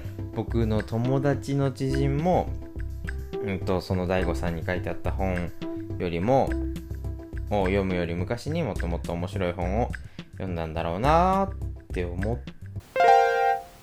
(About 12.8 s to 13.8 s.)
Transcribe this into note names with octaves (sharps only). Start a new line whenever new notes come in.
A#4 C5 F5 G5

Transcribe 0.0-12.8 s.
僕の友達の知人もうんと、その大悟さんに書いてあった本よりも、を読むより昔にもっともっと面白い本を読んだんだろうなって思